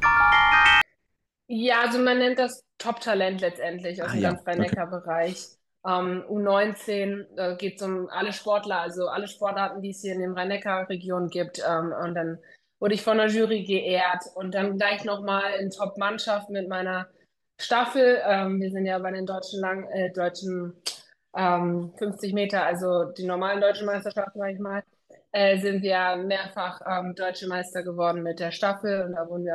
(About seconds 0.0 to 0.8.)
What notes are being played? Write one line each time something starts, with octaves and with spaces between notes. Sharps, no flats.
A#5 C#6 D6 F6 A6 D7
G#5 F6
A5 F6 A#6 C7 G7
D#6 G6 A#6 D#7
A#6 B6 C#7 E7 G7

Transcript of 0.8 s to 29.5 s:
Ja, also man nennt das Top-Talent letztendlich aus ah, dem ja. ganz Rhein-Neckar-Bereich. Ähm, U19 äh, geht es um alle Sportler, also alle Sportarten, die es hier in der Rhein-Neckar-Region gibt. Ähm, und dann wurde ich von der Jury geehrt und dann gleich nochmal in Top-Mannschaft mit meiner Staffel. Ähm, wir sind ja bei den deutschen, Lang äh, deutschen ähm, 50 Meter, also die normalen deutschen Meisterschaften, sag ich mal, äh, sind wir mehrfach ähm, deutsche Meister geworden mit der Staffel und da wurden wir